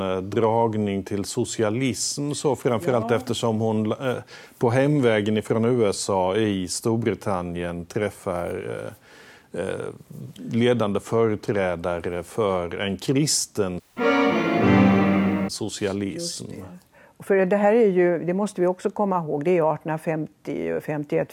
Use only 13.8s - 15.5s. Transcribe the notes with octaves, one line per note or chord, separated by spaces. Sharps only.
B3 C#4 A#4 C#5 D5
E3 F3 A3 C#4 F4
G2 A#2 D3 B3 C4 G4
D#3 F#3 G3